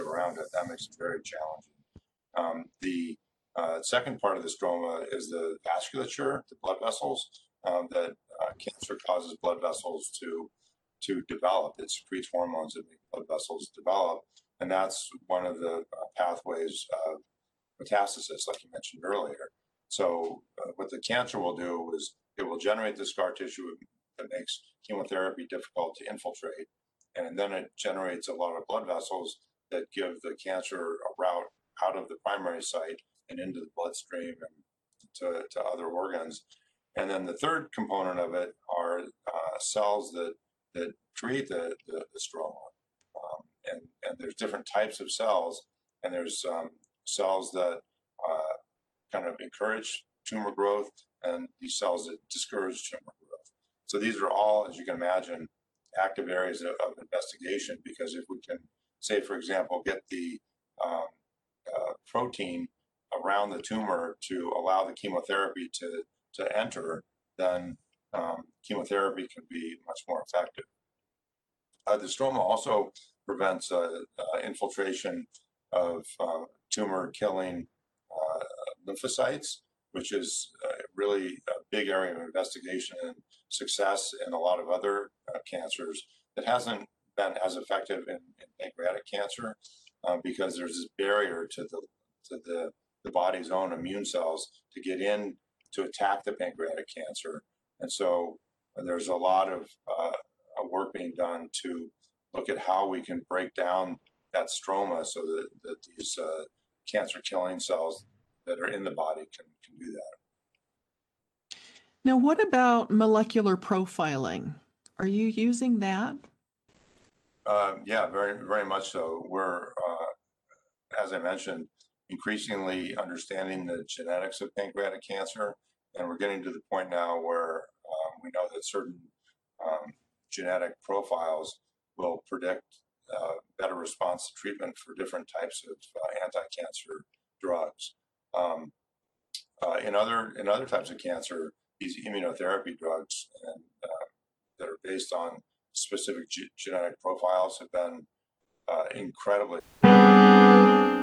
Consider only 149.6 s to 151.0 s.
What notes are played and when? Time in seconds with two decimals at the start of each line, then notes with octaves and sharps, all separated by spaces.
149.84 G3 B3 C4 D4 G#4 B4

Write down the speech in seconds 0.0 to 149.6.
around it. That makes it very challenging. Um, the uh, second part of the stroma is the vasculature, the blood vessels, um, that uh, cancer causes blood vessels to to develop. It secretes hormones that make blood vessels develop, and that's one of the uh, pathways of metastasis, like you mentioned earlier. So, uh, what the cancer will do is it will generate the scar tissue that makes chemotherapy difficult to infiltrate, and then it generates a lot of blood vessels that give the cancer a route out of the primary site and into the bloodstream and to, to other organs. And then the third component of it are uh, cells that that create the, the, the stroma. Um, and, and there's different types of cells, and there's um, cells that uh, kind of encourage tumor growth, and these cells that discourage tumor growth. So these are all, as you can imagine, active areas of, of investigation because if we can, say, for example, get the um, uh, protein around the tumor to allow the chemotherapy to, to enter, then um, chemotherapy can be much more effective. Uh, the stroma also prevents uh, uh infiltration of uh, tumor killing uh, lymphocytes, which is really a big area of investigation and success in a lot of other cancers that hasn't been as effective in, in pancreatic cancer uh, because there's this barrier to the to the the body's own immune cells to get in to attack the pancreatic cancer, and so there's a lot of uh, work being done to look at how we can break down that stroma so that, that these uh, cancer killing cells that are in the body can, can do that. Now, what about molecular profiling? Are you using that? Uh, yeah, very, very much so. We're, uh, as I mentioned, increasingly understanding the genetics of pancreatic cancer, and we're getting to the point now where um, we know that certain um, genetic profiles will predict uh, better response to treatment for different types of uh, anti-cancer drugs. Um, uh, in other in other types of cancer, these immunotherapy drugs and uh, that are based on specific ge- genetic profiles have been uh, incredibly